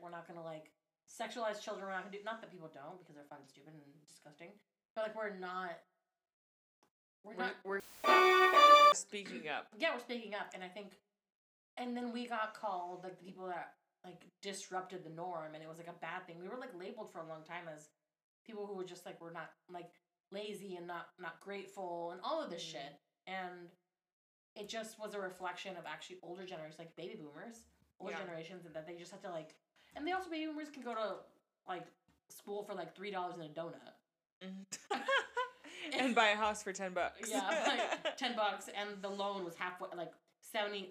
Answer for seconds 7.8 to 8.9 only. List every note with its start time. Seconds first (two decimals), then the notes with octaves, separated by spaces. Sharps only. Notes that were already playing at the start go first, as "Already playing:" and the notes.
8.04 F#4 D6
8.53 D5 D6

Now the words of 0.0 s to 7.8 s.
We're not gonna like sexualize children. We're not gonna do not that people don't because they're fucking stupid and disgusting. But like we're not we're We're, not we're